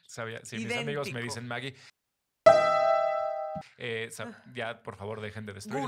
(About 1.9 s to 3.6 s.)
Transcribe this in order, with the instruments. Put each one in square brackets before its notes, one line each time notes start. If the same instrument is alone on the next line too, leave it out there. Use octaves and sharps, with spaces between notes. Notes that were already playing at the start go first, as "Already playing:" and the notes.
[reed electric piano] D#5 G5 [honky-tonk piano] E5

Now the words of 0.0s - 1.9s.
Sabía. Si mis amigos me Idéntico. dicen, Maggie,